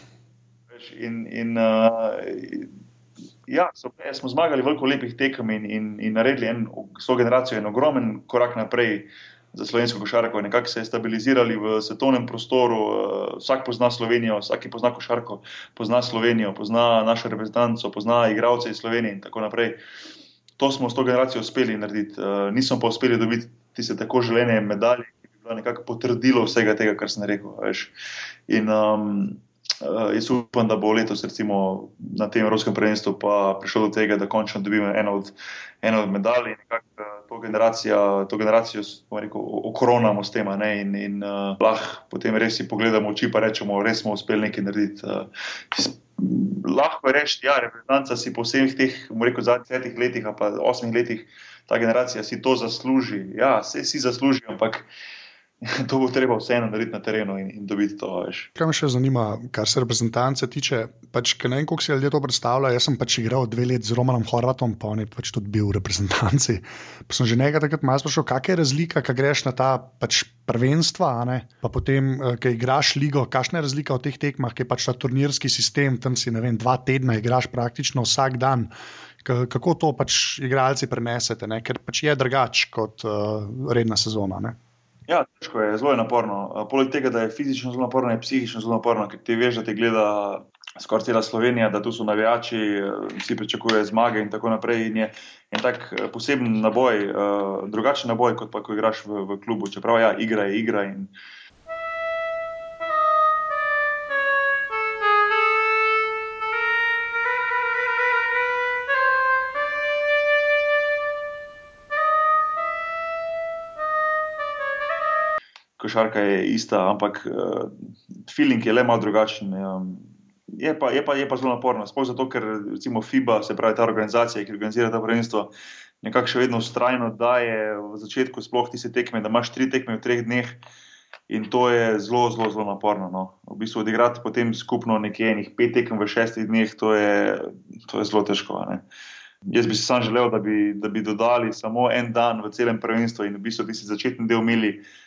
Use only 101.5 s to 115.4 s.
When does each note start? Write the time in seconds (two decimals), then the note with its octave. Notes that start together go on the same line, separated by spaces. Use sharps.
101.68 E5
102.81 E5
102.90 D#5
103.51 D5
104.10 C#5
104.71 A4
105.01 G#4
105.31 A4
106.41 A4
106.53 A#4
107.13 A#4
107.25 B4
107.37 A#4
107.50 B4
107.62 A#4
107.74 B4
107.87 A#4
107.99 B4
108.12 A#4
108.34 B4
108.89 C#5
108.95 C5
109.56 D5
111.91 D5
111.98 D#5
112.57 E5
113.78 D#5
114.39 D5
114.59 C#5
114.80 D5
114.90 E5
115.00 D#5